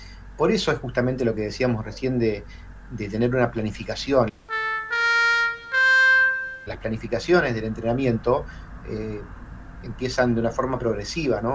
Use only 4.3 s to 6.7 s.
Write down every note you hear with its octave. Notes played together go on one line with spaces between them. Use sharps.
A4
A#4
C5